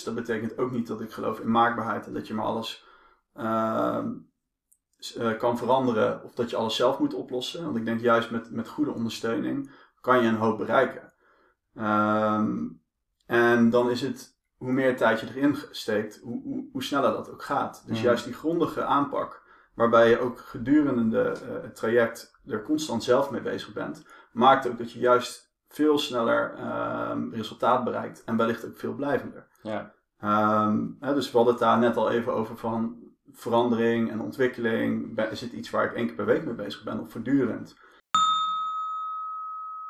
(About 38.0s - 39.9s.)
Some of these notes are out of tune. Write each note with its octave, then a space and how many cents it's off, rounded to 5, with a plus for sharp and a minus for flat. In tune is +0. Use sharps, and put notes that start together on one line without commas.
D#6 +40